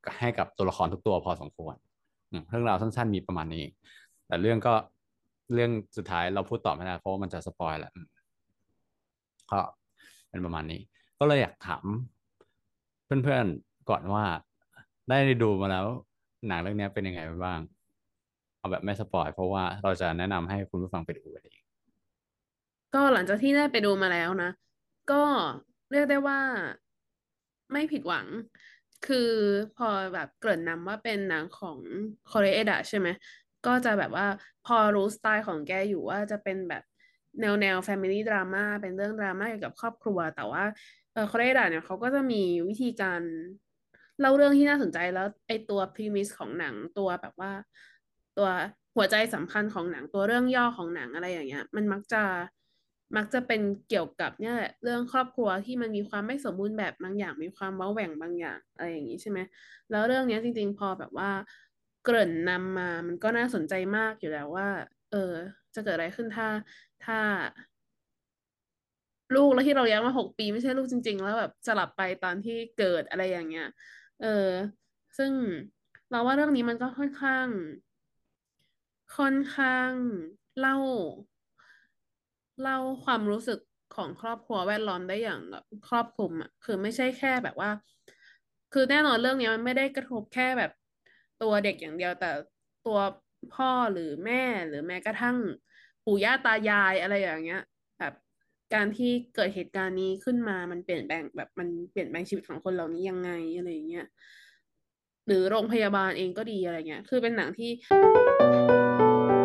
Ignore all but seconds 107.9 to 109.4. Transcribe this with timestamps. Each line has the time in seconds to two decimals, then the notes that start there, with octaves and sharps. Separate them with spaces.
107.91 G4
108.02 A4
108.15 B4
108.27 C#5
108.40 B2 D5
108.69 B4
108.98 B2 A4
109.29 G4